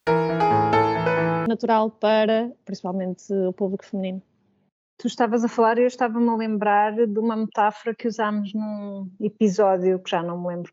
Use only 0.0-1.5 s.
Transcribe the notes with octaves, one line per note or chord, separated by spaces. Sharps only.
E3 A#4
E3
G#4
A2
A2 A4
E3
B4
E3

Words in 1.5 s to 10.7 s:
natural para, principalmente, o público feminino. Tu estavas a falar e eu estava-me a lembrar de uma metáfora que usámos num episódio, que já não me lembro